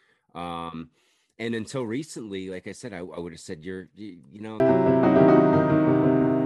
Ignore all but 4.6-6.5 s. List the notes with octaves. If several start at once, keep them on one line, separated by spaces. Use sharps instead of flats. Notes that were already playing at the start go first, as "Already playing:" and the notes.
Already playing: C3 E4 G4
F#3
C3 E4
F#3 D#4 F#4
D#3 E4 G4
D#4 F#4
F#3
D#3 D#4
D#3
C3
C3
D#3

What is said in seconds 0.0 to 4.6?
Um and until recently like i said i, I would have said you're you, you know